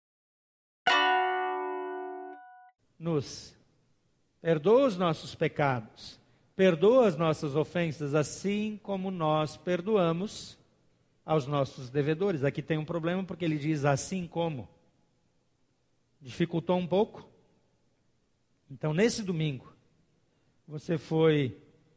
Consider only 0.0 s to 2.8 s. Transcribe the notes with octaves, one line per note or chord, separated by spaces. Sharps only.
D4 F#4 F5 F#5 B5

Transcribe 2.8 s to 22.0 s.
perdoa os nossos pecados, perdoa as nossas ofensas, assim como nós perdoamos aos nossos devedores. Aqui tem um problema porque ele diz assim como. Dificultou um pouco? Então, nesse domingo, você foi